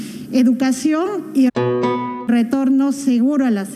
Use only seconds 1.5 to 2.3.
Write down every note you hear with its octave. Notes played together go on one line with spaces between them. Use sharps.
B2
B3